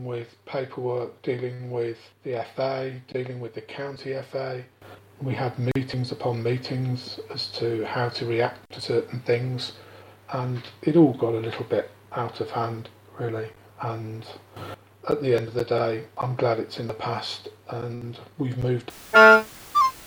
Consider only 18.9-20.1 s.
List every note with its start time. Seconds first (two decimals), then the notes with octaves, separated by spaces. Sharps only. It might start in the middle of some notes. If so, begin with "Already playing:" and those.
19.14 A3 F6
19.75 D6
19.81 C6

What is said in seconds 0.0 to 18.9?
with paperwork, dealing with the FA, dealing with the county FA, we had meetings upon meetings as to how to react to certain things, and it all got a little bit out of hand, really. And at the end of the day, I'm glad it's in the past and we've moved